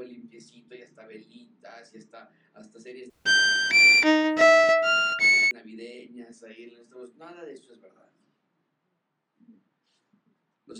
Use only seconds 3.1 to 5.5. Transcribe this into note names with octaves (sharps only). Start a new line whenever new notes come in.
G6
D7
D#4
E5
F6
C#7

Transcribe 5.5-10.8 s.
navideñas ahí en los Nada de eso es verdad. Los